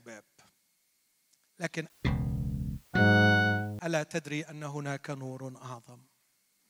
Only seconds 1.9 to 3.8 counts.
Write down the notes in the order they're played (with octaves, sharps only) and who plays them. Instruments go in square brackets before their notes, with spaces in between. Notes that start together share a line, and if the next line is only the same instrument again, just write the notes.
[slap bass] E1 C#2 B2
[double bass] G#2 [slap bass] F#3 [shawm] F#5